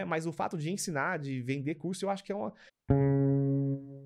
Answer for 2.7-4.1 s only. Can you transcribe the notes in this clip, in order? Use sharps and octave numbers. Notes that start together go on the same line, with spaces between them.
C#3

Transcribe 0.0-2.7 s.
Mas o fato de ensinar, de vender curso, eu acho que é uma,